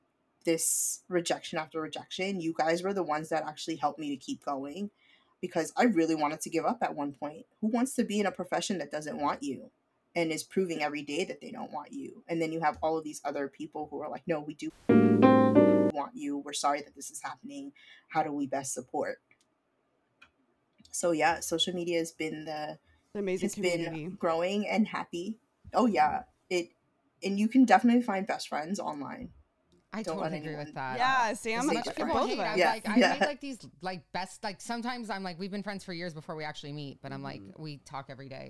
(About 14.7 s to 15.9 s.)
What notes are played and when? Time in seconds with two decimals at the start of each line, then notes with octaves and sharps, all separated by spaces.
14.89 A2 G3 A#3 D4 F#4 A#4
15.22 C4
15.55 G3 C4 D4 D#4 F#4 A#4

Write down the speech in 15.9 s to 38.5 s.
want you. We're sorry that this is happening. How do we best support? So, yeah, social media has been the The amazing it's community. been growing and happy. Oh yeah, it and you can definitely find best friends online. I Don't totally agree with that. yeah, Sam. As As much people hate, I'm. Yeah, like, I yeah. made like these like best like sometimes I'm like we've been friends for years before we actually meet, but I'm like we talk every day.